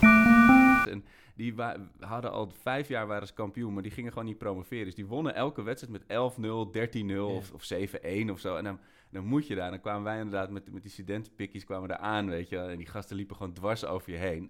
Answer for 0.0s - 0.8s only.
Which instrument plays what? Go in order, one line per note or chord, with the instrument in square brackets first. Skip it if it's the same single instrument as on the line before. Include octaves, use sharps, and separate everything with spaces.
[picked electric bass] A3 [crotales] D6 F#6 A#6 D7
[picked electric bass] A#3
C4